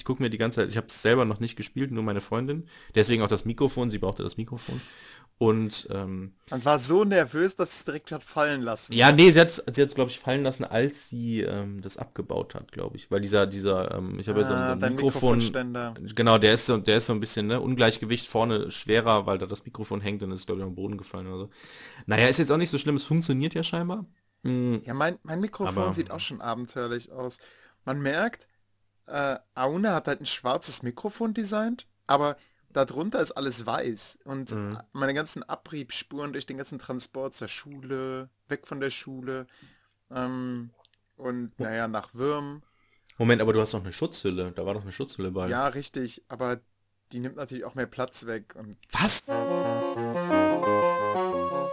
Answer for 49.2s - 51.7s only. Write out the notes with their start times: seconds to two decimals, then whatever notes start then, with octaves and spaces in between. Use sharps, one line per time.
49.28 A#2 C#4
49.46 F3
49.62 A#2
49.79 F3
49.96 A#2
50.13 F3
50.30 F#2 D#4
50.46 C#3 F3
50.63 G#2 C5
50.80 F3
50.98 G#2
51.15 F#3
51.32 F2 C#5
51.49 C#3 F3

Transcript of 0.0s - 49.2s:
Ich gucke mir die ganze Zeit, ich habe es selber noch nicht gespielt, nur meine Freundin. Deswegen auch das Mikrofon, sie brauchte das Mikrofon. Und ähm, Man war so nervös, dass es direkt hat fallen lassen. ja, nee, sie hat sie hat's, glaube ich, fallen lassen, als sie ähm, das abgebaut hat, glaube ich. Weil dieser, dieser, ähm, ich habe ja so, ein- so Ah, ein dein Mikrofon. Mikrofonständer. Genau, der ist so, der ist so ein bisschen, ne, Ungleichgewicht vorne schwerer, weil da das Mikrofon hängt und ist, glaube ich, am Boden gefallen oder so. Naja, ist jetzt auch nicht so schlimm, es funktioniert ja scheinbar. Hm, Ja, mein, mein Mikrofon Aber- sieht auch schon abenteuerlich aus. Man merkt, äh, Aune hat halt ein schwarzes Mikrofon designt, aber darunter ist alles weiß. Und Mhm. meine ganzen Abriebspuren durch den ganzen Transport zur Schule, weg von der Schule, ähm, und naja, nach Würm. Moment, aber du hast doch eine Schutzhülle. Da war doch eine Schutzhülle bei. Ja, richtig, aber die nimmt natürlich auch mehr Platz weg und Was?